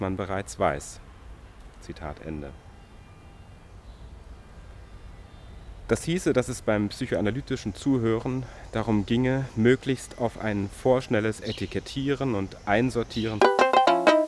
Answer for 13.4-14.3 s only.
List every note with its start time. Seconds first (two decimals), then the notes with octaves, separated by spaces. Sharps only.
13.41 G4 B4
13.59 C4 C5
13.73 C5 G5
13.87 F3 C#4 E4
14.07 D#4 E4 D#5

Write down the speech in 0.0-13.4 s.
man bereits weiß. Zitat Ende. Das hieße, dass es beim psychoanalytischen Zuhören darum ginge, möglichst auf ein vorschnelles Etikettieren und Einsortieren